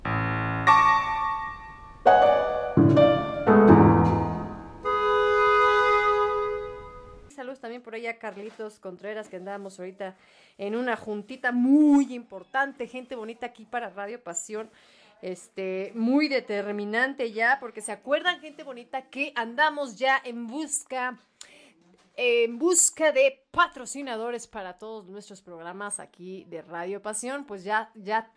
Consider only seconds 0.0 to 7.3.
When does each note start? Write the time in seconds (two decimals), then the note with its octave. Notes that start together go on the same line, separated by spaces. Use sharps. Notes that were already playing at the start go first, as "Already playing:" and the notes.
0.05 A1
0.67 A5 C#6 D6 A#6
2.05 B4 C#5 D#5 F#5 G#5
2.22 D5
2.77 A2 D3
2.97 D5 F5
3.46 G#3 A3 B3
3.68 E2 G#2
4.84 G#4 B4